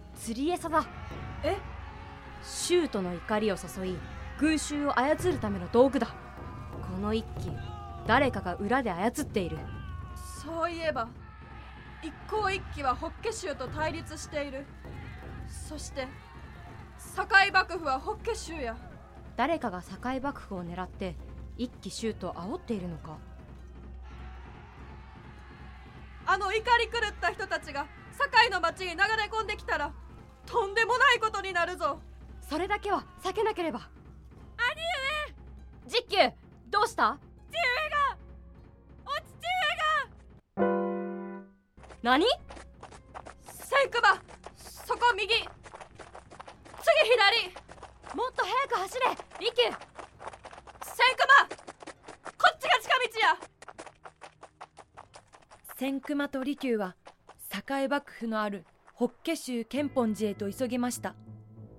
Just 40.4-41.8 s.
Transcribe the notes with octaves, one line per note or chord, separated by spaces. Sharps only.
G3 F4 B4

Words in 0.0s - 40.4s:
釣り餌だえ？シュートの怒りを誘い群衆を操るための道具だ。この一騎誰かが裏で操っている。そういえば一向一揆は法華宗と対立している。そして堺幕府は法華宗や。誰かが堺幕府を狙って一騎衆と煽っているのか。あの怒り狂った人たちが堺の町に流れ込んできたらとんでもないことになるぞ。それだけは避けなければ。兄上！実球どうした？父上が！お父上が！